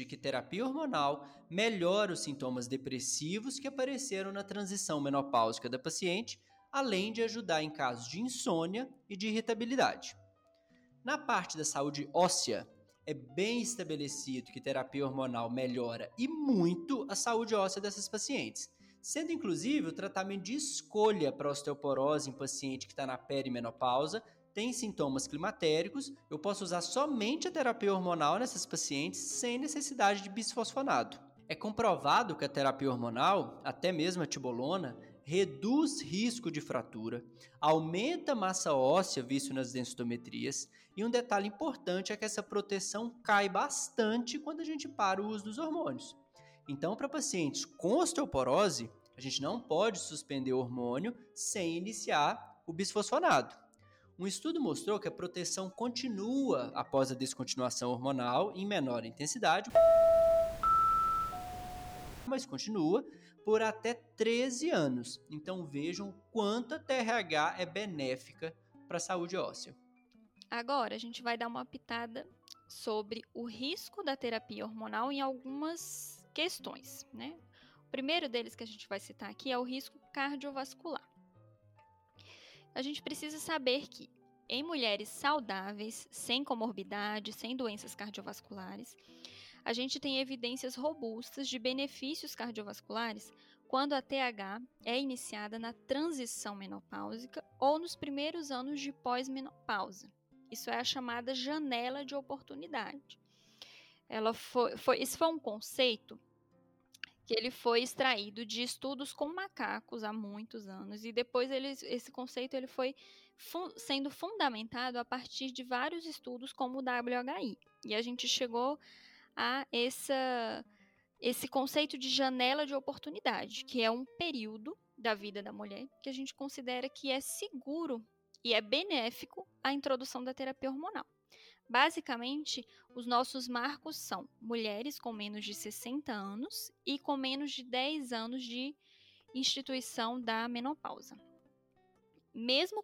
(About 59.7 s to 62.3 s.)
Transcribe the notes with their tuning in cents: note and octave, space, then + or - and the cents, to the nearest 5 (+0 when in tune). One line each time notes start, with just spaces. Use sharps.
E5 +5
E6 +10
F#5 -30